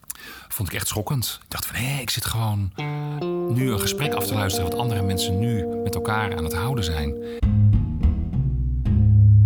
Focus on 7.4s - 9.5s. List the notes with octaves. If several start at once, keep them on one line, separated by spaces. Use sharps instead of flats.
G#2
D#2 A#3
G1 E2
B1 C#3
D2 G#2